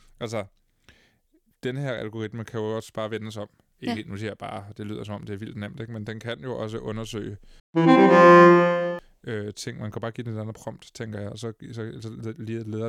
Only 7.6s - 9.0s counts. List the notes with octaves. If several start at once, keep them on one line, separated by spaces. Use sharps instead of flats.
E3
C4
G3
F3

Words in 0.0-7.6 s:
Altså, den her algoritme kan jo også bare vendes om. Ikke, ja. Nu siger jeg bare, det lyder som om, det er vildt nemt, ikke? men den kan jo også undersøge